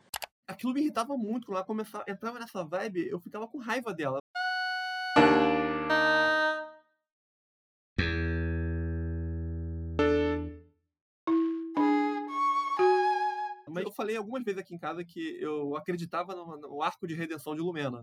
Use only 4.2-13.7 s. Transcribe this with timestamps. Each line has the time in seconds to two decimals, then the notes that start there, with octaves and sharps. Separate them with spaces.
4.36 F#5
5.16 D#2 A#3 D4
5.90 D#4
7.98 E2
9.99 D4 A4
11.27 E4
11.77 D4 G#4
12.29 C#6
12.79 F#4 G#5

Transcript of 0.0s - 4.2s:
Aquilo me irritava muito quando ela começava, entrava nessa vibe, eu ficava com raiva dela.